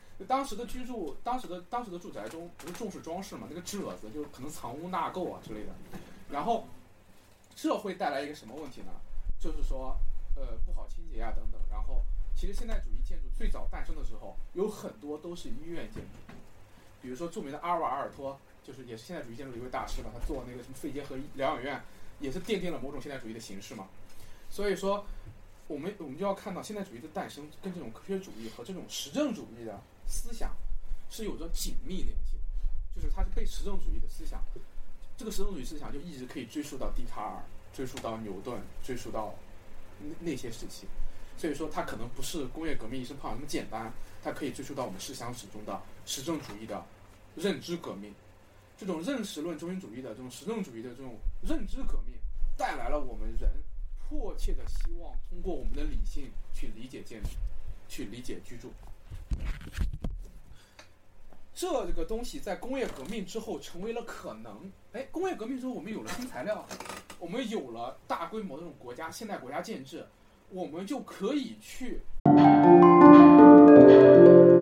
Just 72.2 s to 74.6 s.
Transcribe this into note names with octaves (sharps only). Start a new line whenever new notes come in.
D3 F5
G5
F3 A5
C6
D4 A5
F5
D4 A4
A4
D5
C3 C5
D5
F3
C5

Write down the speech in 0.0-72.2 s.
当时的居住，当时的当时的住宅中不是重视装饰嘛，那个褶子就可能藏污纳垢啊之类的，然后。这会带来一个什么问题呢？就是说，呃，不好清洁啊，等等。然后，其实现代主义建筑最早诞生的时候，有很多都是医院建筑，比如说著名的阿尔瓦尔托，就是也是现代主义建筑的一位大师嘛，他做那个什么肺结核疗养院，也是奠定了某种现代主义的形式嘛。所以说，我们我们就要看到现代主义的诞生跟这种科学主义和这种实证主义的思想是有着紧密联系的，就是它是被实证主义的思想。这个实证主义思想就一直可以追溯到笛卡尔，追溯到牛顿，追溯到那那些时期，所以说它可能不是工业革命一声炮那么简单，它可以追溯到我们思想史中的实证主义的认知革命，这种认识论中心主义的这种实证主义的这种认知革命，带来了我们人迫切的希望通过我们的理性去理解建筑，去理解居住。这个东西在工业革命之后成为了可能。哎，工业革命之后，我们有了新材料，我们有了大规模的这种国家现代国家建制，我们就可以去